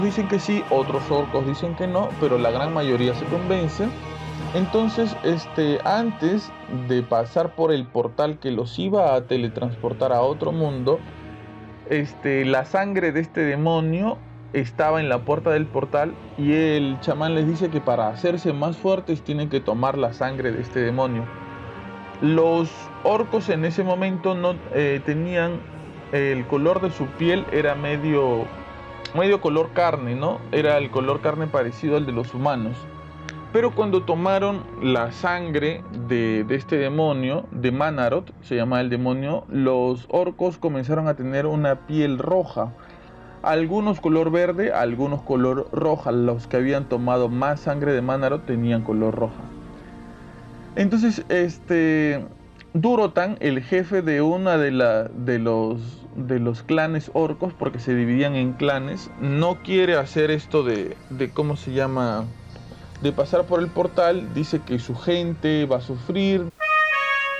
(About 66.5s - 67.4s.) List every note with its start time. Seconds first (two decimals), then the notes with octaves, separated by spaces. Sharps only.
66.61 D#5
66.92 C#5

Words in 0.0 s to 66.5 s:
dicen que sí, otros orcos dicen que no, pero la gran mayoría se convence. Entonces, este, antes de pasar por el portal que los iba a teletransportar a otro mundo, este, la sangre de este demonio estaba en la puerta del portal y el chamán les dice que para hacerse más fuertes tienen que tomar la sangre de este demonio. Los orcos en ese momento no eh, tenían el color de su piel era medio medio color carne, ¿no? Era el color carne parecido al de los humanos. Pero cuando tomaron la sangre de, este demonio, de Manarot, se llama el demonio, los orcos comenzaron a tener una piel roja. Algunos color verde, algunos color roja. Los que habían tomado más sangre de Manarot tenían color roja. Entonces, este Durotan, el jefe de una de, la, de, los, de los clanes orcos, porque se dividían en clanes, no quiere hacer esto de, de ¿cómo se llama? De pasar por el portal, dice que su gente va a sufrir,